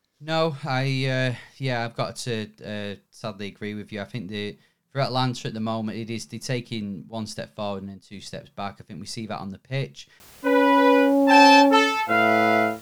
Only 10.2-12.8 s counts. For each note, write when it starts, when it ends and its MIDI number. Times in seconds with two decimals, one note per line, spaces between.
10.45 11.93 61
10.45 11.07 71
11.28 11.60 60
11.28 11.60 79
11.28 11.60 81
11.72 12.01 69
12.08 12.74 45
12.08 12.72 71
12.08 12.72 76
12.08 12.72 77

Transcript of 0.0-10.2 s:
No, I uh, yeah, I've got to uh, sadly agree with you. I think the for Atlanta at the moment, it is they're taking one step forward and then two steps back. I think we see that on the pitch.